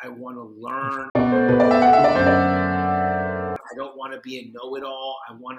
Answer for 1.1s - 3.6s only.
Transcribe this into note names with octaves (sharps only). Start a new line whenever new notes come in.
B2 D5
A3 C5
B2 B4
D5
A3
E5
A3 F#5
E5
D3
D5
F#2 C5
D5